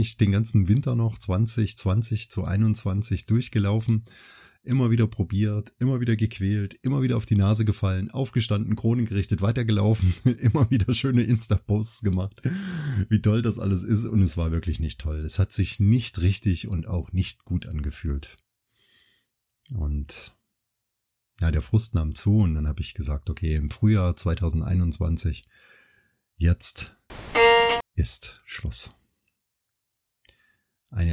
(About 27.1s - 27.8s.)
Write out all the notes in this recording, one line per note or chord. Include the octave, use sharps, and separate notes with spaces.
A#3